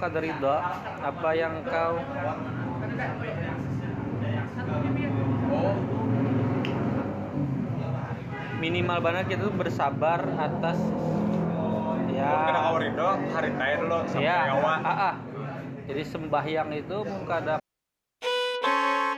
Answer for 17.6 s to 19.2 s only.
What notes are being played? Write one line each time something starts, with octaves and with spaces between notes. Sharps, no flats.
B4
C#4 A4 C5 C#5